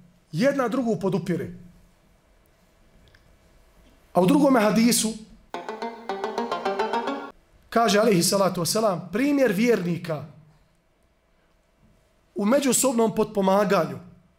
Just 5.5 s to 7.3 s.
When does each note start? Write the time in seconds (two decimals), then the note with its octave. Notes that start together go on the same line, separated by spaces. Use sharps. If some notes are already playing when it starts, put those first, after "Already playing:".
5.54 F3
5.69 A3
5.82 A#3
6.09 G3
6.24 A3
6.38 A#3
6.52 F3 F4
6.65 G3 G4
6.79 A3 A4
6.93 A#3 A#4
7.07 C#4 C#5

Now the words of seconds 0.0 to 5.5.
Jedna drugu podupire. A u drugome hadisu